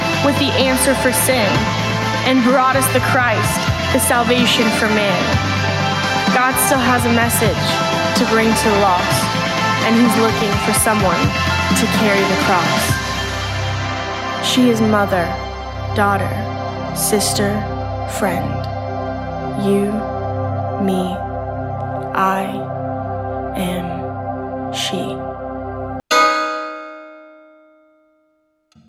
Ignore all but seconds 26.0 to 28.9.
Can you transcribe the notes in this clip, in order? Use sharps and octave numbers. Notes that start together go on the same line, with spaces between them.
C#4 D#4 B4 D#5